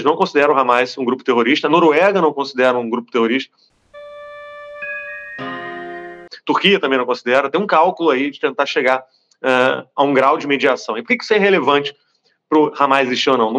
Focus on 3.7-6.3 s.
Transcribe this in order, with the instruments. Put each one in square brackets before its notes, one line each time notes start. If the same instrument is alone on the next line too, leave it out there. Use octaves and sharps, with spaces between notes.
[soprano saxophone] D5
[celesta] G#6 D#7
[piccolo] A#6
[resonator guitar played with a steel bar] F3 G#3 C4 [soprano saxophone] F4